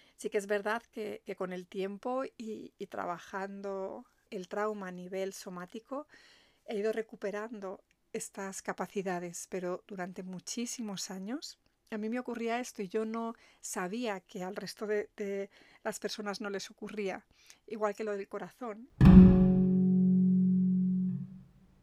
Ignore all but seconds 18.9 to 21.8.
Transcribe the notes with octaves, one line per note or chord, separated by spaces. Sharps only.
C#3 F#3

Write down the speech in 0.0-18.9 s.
Sí que es verdad que, con el tiempo y, trabajando el trauma a nivel somático, he ido recuperando estas capacidades, pero durante muchísimos años a mí me ocurría esto y yo no sabía que al resto de, las personas no les ocurría. Igual que lo del corazón.